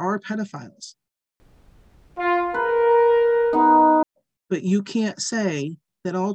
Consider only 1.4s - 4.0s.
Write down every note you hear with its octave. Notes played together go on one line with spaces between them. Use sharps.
F4
A#4 B4
B3 D#4